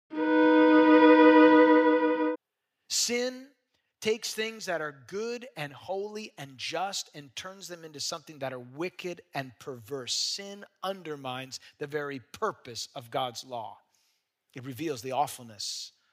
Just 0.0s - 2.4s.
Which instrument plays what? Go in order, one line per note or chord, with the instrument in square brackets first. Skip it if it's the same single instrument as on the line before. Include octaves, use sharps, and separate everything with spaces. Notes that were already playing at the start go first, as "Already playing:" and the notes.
[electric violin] D#4 B4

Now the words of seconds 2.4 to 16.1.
Sin takes things that are good and holy and just and turns them into something that are wicked and perverse. Sin undermines the very purpose of God's law, it reveals the awfulness